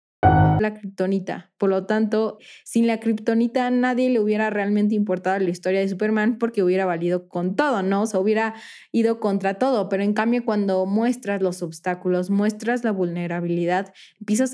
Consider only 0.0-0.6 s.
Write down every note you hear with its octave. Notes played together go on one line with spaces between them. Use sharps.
G#1 F#5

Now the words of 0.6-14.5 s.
la kriptonita. Por lo tanto, sin la kriptonita nadie le hubiera realmente importado la historia de Superman porque hubiera valido con todo, ¿no? O sea, hubiera ido contra todo. Pero en cambio, cuando muestras los obstáculos, muestras la vulnerabilidad, empiezas